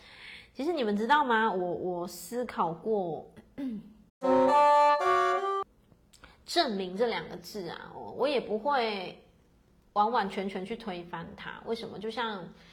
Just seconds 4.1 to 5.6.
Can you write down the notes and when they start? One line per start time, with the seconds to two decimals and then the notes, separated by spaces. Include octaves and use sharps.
4.23 F#3 C4
4.48 D5 A5
5.00 F#4 C#5 F5 D6
5.37 G4